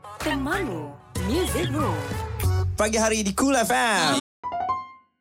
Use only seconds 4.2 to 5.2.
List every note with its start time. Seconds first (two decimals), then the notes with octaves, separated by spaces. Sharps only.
4.44 B5
4.52 F5
4.60 F#5
4.69 C6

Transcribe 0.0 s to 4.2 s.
Temanmu Music Room pagi hari di Cool FM.